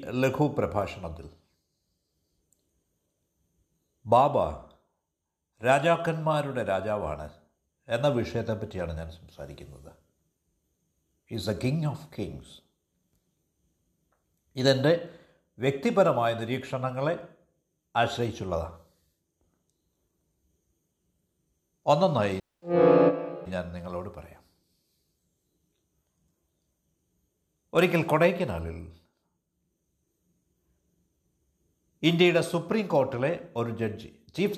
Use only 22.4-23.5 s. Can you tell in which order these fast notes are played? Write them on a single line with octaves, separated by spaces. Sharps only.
F3 F#2 E3 D3